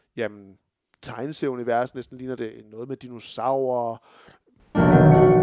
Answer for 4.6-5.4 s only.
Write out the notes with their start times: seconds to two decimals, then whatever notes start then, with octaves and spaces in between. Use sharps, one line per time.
4.75 F1 B1 A#3 D4
4.90 D#3 B3
5.11 D4 F#4 C#7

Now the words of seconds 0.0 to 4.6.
jamen, tegneserieunivers, næsten ligner det noget med dinosaurer,